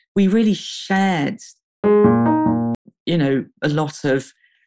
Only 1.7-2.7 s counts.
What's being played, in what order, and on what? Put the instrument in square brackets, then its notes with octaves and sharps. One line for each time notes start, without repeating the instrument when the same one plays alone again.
[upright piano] G#3
A#2
D#4
A#2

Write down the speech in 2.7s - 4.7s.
you know, a lot of